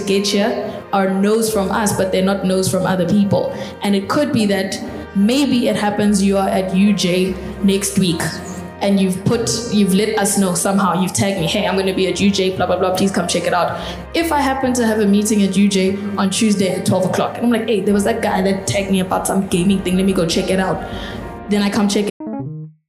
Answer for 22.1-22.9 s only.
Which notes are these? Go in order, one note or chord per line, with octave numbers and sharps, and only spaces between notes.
D#4
A3
C#4
C3
D#3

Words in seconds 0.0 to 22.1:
get here are no's from us, but they're not no's from other people. And it could be that maybe it happens you are at UJ next week and you've put you've let us know somehow you've tagged me hey i'm going to be at uj blah blah blah please come check it out. If i happen to have a meeting at uj on tuesday at 12 o'clock and i'm like hey there was that guy that tagged me about some gaming thing let me go check it out. Then i come check